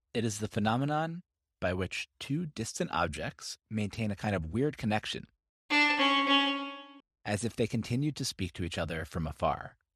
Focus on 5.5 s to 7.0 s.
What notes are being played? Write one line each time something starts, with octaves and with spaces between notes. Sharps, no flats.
D4
C#4
C#4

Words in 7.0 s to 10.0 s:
as if they continued to speak to each other from afar,